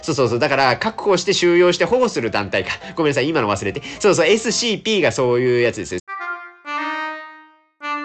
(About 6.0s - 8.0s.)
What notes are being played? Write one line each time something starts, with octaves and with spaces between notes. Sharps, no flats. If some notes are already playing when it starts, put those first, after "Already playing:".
G4
F4
D4
D#4
D4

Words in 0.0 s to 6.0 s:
そうそうそう。だから、確保して収容して保護する団体か。ごめんなさい。今の忘れて。そうそう。SCP がそういうやつですよ。